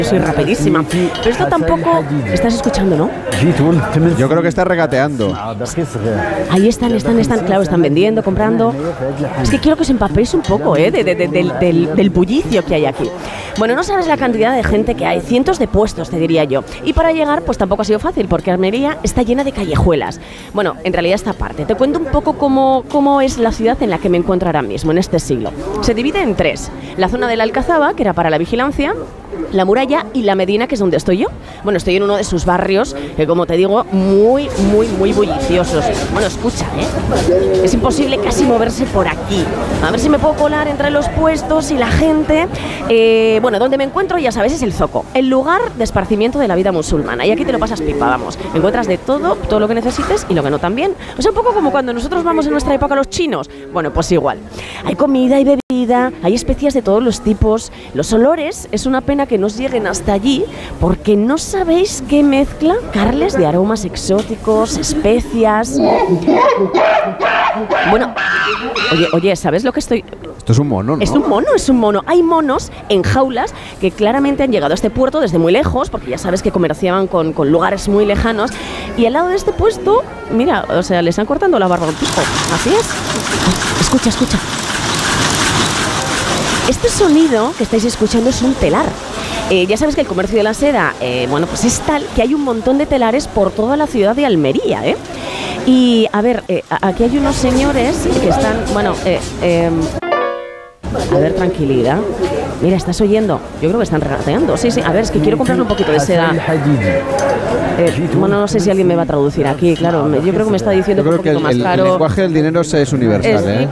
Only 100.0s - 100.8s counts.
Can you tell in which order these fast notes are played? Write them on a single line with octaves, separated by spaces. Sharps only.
F4 F5 D5 B4 C#5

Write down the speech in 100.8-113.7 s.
a ver, tranquilidad. Mira, ¿estás oyendo? Yo creo que están regateando. Sí, sí, a ver, es que quiero comprarle un poquito de seda. Eh, bueno, no sé si alguien me va a traducir aquí, claro. Yo creo que me está diciendo que un creo que poquito el, más el caro. lenguaje del dinero es universal, Es- ¿eh?